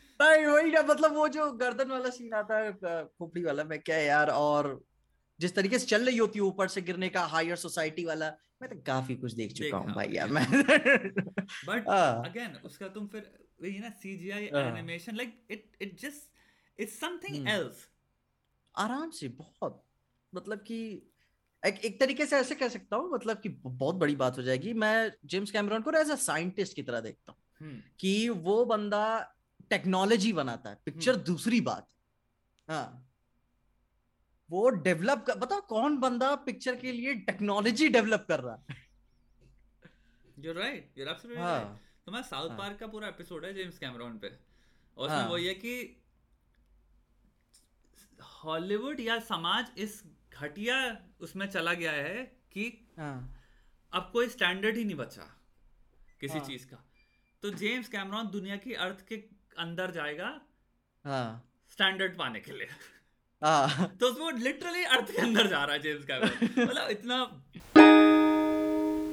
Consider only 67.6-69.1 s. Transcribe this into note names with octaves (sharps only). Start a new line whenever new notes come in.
D#4 F#4 G#4 D#5 A#5